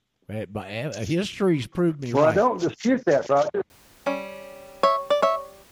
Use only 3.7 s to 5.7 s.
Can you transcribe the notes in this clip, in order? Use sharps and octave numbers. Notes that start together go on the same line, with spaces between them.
G3 C#4
C#5 E5
D5
C#5 E5